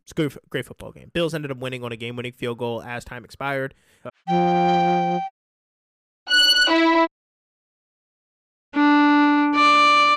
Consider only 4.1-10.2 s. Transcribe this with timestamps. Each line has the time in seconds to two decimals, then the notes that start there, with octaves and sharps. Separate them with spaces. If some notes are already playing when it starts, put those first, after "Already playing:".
4.28 F3 G5
6.30 F#6
6.70 E4
8.76 D4
9.55 D5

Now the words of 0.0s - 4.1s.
It's a good, great football game. Bills ended up winning on a game-winning field goal as time expired, Oh.